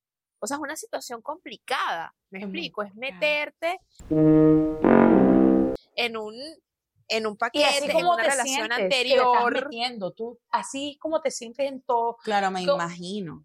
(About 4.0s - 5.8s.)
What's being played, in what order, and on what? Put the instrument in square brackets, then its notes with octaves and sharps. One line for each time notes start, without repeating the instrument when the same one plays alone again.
[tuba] D#3
F#1
C2